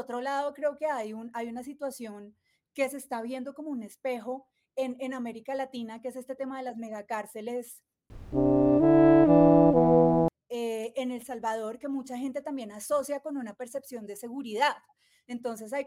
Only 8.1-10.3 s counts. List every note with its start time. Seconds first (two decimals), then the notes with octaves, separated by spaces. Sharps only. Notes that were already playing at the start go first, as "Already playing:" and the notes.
8.33 C3 D4
8.80 D3 E4
9.27 E3 D4
9.73 E3 B3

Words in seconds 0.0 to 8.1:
otro lado, creo que hay, un, hay una situación que se está viendo como un espejo en, en América Latina, que es este tema de las megacárceles